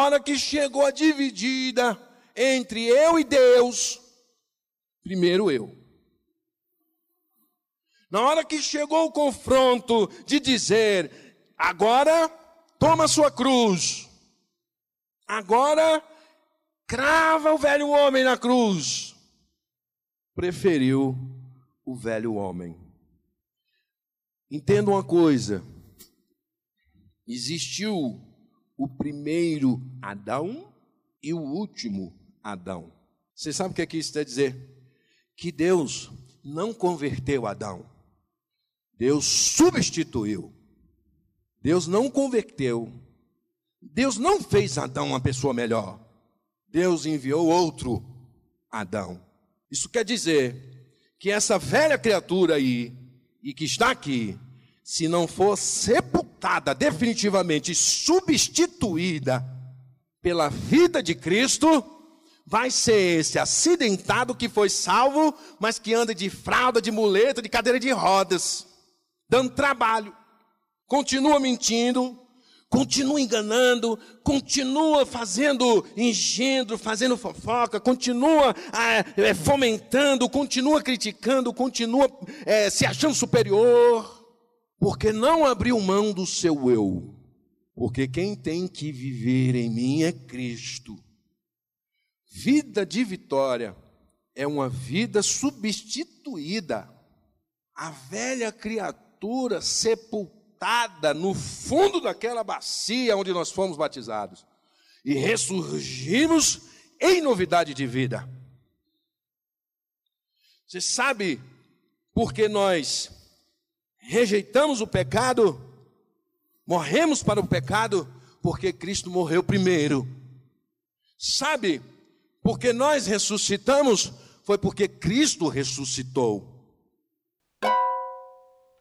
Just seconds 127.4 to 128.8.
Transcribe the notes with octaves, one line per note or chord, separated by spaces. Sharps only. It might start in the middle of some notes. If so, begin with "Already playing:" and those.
C5 F#5 B5